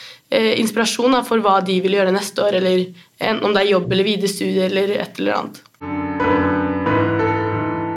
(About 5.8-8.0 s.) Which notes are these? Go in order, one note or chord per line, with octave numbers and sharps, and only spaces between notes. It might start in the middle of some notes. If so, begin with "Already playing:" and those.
Already playing: F#2 D3 A4
F#2 D3 B4
G#2 E3 B4
A4
G#2 E3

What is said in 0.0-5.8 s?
inspirasjon da, for hva de vil gjøre neste år, eller om det er jobb eller videre studier eller et eller annet.